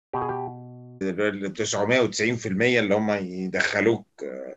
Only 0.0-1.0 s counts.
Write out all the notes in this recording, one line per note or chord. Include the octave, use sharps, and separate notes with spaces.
B2 G4
G#4
G4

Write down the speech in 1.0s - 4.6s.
990% اللي هم يدخلوك.